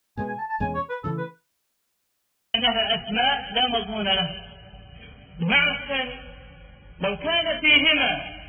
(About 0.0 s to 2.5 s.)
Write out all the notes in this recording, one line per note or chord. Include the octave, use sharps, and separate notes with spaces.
B2 G#3 B3 G#5
G#5
A5
A5
E2 B2 G#3 C#4 G#5
C#5
B4
C#3 E3 A3 A4
B4